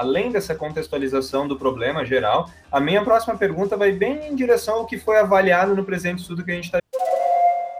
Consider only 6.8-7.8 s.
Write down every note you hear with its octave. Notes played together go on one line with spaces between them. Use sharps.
C5
F#5
E5
C#5
F5